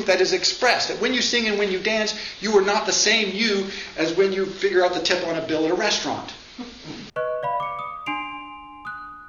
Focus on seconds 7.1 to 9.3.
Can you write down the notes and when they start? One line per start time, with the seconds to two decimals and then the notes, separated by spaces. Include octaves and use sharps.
7.16 B4 D#5 C#6 F#6
7.43 D5 F5 B5
7.60 D6 C#7
7.79 D#6
8.06 D4 G#5 C6 C7 D7 F7
8.85 D#6 F#6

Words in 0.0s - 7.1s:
that is expressed. That when you sing and when you dance, you are not the same you as when you figure out the tip on a bill at a restaurant.